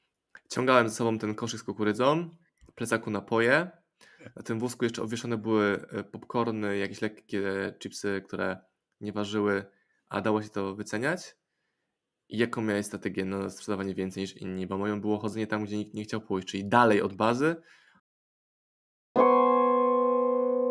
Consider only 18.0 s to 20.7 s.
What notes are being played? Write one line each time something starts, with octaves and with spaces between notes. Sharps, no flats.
B3 C5 G#5 C#6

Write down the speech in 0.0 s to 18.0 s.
Ciągałem ze sobą ten koszyk z kukurydzą, plecaku napoje. Na tym wózku jeszcze obwieszone były e, popcorny, jakieś lekkie chipsy, które nie ważyły, a dało się to wyceniać. I jaką miałeś strategię na sprzedawanie więcej niż inni? Bo moją było chodzenie tam, gdzie nikt nie chciał pójść, czyli dalej od bazy,